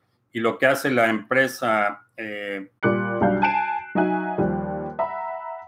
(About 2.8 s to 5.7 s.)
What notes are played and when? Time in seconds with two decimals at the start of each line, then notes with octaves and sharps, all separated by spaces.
2.83 A#2 G3 D6 F#6 C#7
3.21 B1 G3 D4 F#4 F5 G6
3.42 G#5 A5 F#6 C7 D7 E7
3.95 F#3 D#4 F#4 E5 G#5 F#6
4.38 D#2 F3 G3
4.99 E5 F#5 A#5 B5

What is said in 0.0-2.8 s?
y lo que hace la empresa